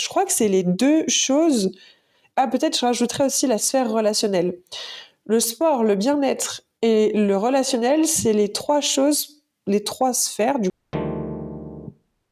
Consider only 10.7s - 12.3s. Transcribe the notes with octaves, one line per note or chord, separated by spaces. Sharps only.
D2 D#3 F3 G3 A3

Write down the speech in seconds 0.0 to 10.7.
Je crois que c'est les deux choses ah, peut-être je rajouterais aussi la sphère relationnelle. Le sport, le bien-être et le relationnel, c'est les trois choses, les trois sphères, du